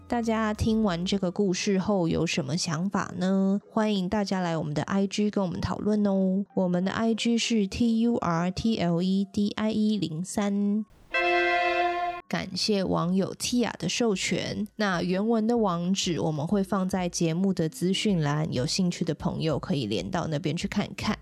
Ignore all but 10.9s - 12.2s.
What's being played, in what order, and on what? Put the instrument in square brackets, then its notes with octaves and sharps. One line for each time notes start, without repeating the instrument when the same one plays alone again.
[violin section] F4 [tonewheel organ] C5 E5